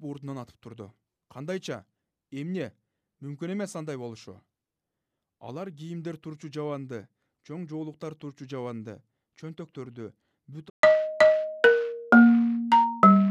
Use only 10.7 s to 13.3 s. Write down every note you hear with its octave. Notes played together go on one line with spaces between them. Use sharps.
D#5
D#5
A#4
A#3
A#5
G3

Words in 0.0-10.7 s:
ордунан атып турду. Кандайча? Эмне? Мүмкүн эмес андай болушу. Алар кийимдер турчу жабанды чоң жоолуктар турчу жабанды чөнтөктөрдү бүт